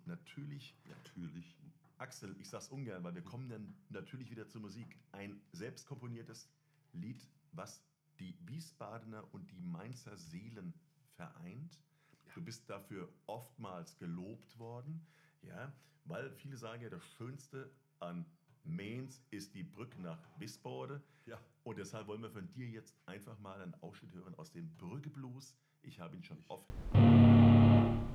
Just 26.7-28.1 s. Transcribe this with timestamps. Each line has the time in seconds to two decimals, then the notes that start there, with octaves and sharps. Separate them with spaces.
26.94 G#2 C#3 A#3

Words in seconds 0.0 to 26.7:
natürlich Natürlich. Axel, ich sag's ungern, weil wir kommen dann natürlich wieder zur Musik. Ein selbst komponiertes Lied, was die Wiesbadener und die Mainzer Seelen vereint. Du bist dafür oftmals gelobt worden, ja, weil viele sagen ja, das Schönste an Mainz ist die Brücke nach Wiesbaden. Ja. Und deshalb wollen wir von dir jetzt einfach mal einen Ausschnitt hören aus dem Brücke Blues. Ich habe ihn schon oft